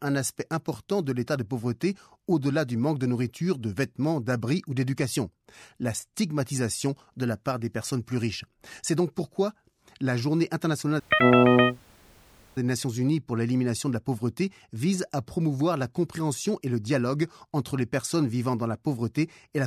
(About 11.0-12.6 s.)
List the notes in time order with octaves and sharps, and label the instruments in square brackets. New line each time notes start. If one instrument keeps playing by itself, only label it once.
[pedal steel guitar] D#5
[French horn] B2 [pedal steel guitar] E5
[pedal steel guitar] E5
D#5
D#5